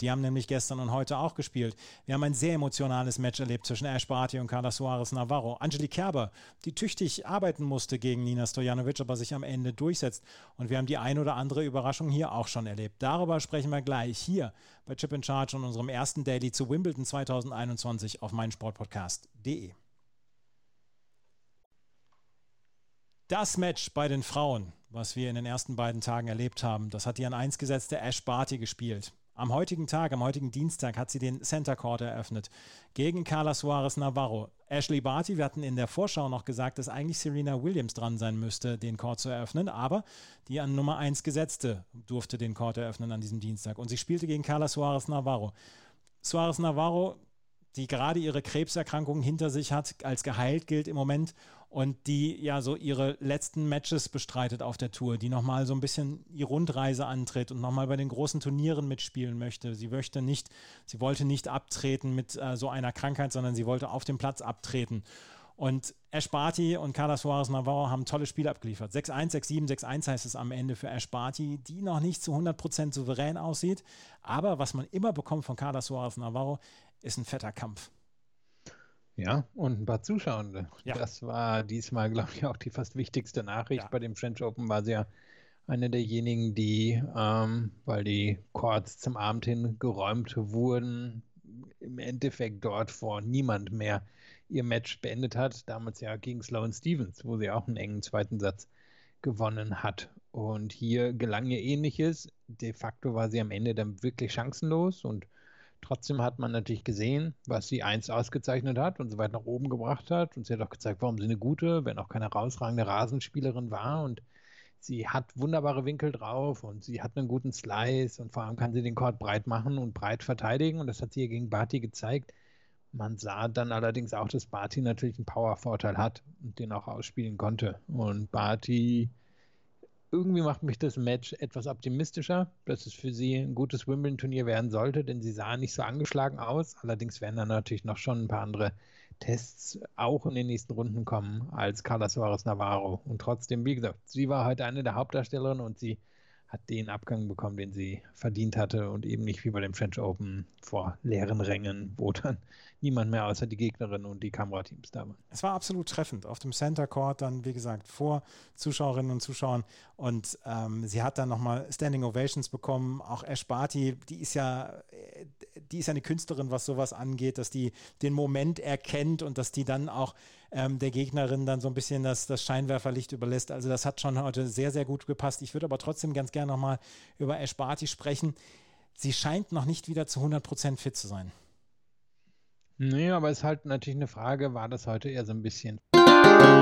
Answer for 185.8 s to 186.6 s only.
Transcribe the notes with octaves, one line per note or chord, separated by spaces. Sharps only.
F4 G5
D4 D#5 F5 C6
G#3 G4
C#3 C#4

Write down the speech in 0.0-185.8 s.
Die haben nämlich gestern und heute auch gespielt. Wir haben ein sehr emotionales Match erlebt zwischen Ash Barty und Carla Suarez Navarro. Angelique Kerber, die tüchtig arbeiten musste gegen Nina Stojanovic, aber sich am Ende durchsetzt. Und wir haben die ein oder andere Überraschung hier auch schon erlebt. Darüber sprechen wir gleich hier bei Chip in Charge und unserem ersten Daily zu Wimbledon 2021 auf meinsportpodcast.de. Das Match bei den Frauen, was wir in den ersten beiden Tagen erlebt haben, das hat die an 1 gesetzte Ash Barty gespielt. Am heutigen Tag, am heutigen Dienstag, hat sie den Center Court eröffnet gegen Carla Suarez Navarro. Ashley Barty, wir hatten in der Vorschau noch gesagt, dass eigentlich Serena Williams dran sein müsste, den Court zu eröffnen, aber die an Nummer 1 gesetzte durfte den Court eröffnen an diesem Dienstag und sie spielte gegen Carla Suarez Navarro. Suarez Navarro die gerade ihre Krebserkrankung hinter sich hat, als geheilt gilt im Moment und die ja so ihre letzten Matches bestreitet auf der Tour, die nochmal so ein bisschen die Rundreise antritt und nochmal bei den großen Turnieren mitspielen möchte. Sie möchte nicht, sie wollte nicht abtreten mit äh, so einer Krankheit, sondern sie wollte auf dem Platz abtreten. Und Ash Barty und Carla Suarez Navarro haben tolle Spiele abgeliefert. 6-1, 6-7, 6-1 heißt es am Ende für Ash Barty, die noch nicht zu 100% souverän aussieht. Aber was man immer bekommt von Carla Suarez Navarro, ist ein fetter Kampf. Ja, und ein paar Zuschauende. Ja. Das war diesmal, glaube ich, auch die fast wichtigste Nachricht. Ja. Bei dem French Open war sie ja eine derjenigen, die, ähm, weil die Courts zum Abend hin geräumt wurden, im Endeffekt dort vor niemand mehr ihr Match beendet hat. Damals ja gegen Sloane Stevens, wo sie auch einen engen zweiten Satz gewonnen hat. Und hier gelang ihr ähnliches. De facto war sie am Ende dann wirklich chancenlos und Trotzdem hat man natürlich gesehen, was sie eins ausgezeichnet hat und so weit nach oben gebracht hat. Und sie hat auch gezeigt, warum sie eine gute, wenn auch keine herausragende Rasenspielerin war. Und sie hat wunderbare Winkel drauf und sie hat einen guten Slice und vor allem kann sie den Court breit machen und breit verteidigen. Und das hat sie hier gegen Barty gezeigt. Man sah dann allerdings auch, dass Barty natürlich einen Power-Vorteil hat und den auch ausspielen konnte. Und Barty irgendwie macht mich das Match etwas optimistischer, dass es für sie ein gutes Wimbledon-Turnier werden sollte, denn sie sah nicht so angeschlagen aus. Allerdings werden dann natürlich noch schon ein paar andere Tests auch in den nächsten Runden kommen als Carla Suarez Navarro. Und trotzdem, wie gesagt, sie war heute eine der Hauptdarstellerinnen und sie hat den Abgang bekommen, den sie verdient hatte und eben nicht wie bei dem French Open vor leeren Rängen, wo dann niemand mehr außer die Gegnerin und die Kamerateams da waren. Es war absolut treffend. Auf dem Center Court dann, wie gesagt, vor Zuschauerinnen und Zuschauern und ähm, sie hat dann nochmal Standing Ovations bekommen. Auch Ash Barty, die ist ja, die ist eine Künstlerin, was sowas angeht, dass die den Moment erkennt und dass die dann auch ähm, der Gegnerin dann so ein bisschen das, das Scheinwerferlicht überlässt. Also das hat schon heute sehr, sehr gut gepasst. Ich würde aber trotzdem ganz gerne gerne nochmal über Ash Barty sprechen. Sie scheint noch nicht wieder zu 100% fit zu sein. Nee, aber es ist halt natürlich eine Frage, war das heute eher so ein bisschen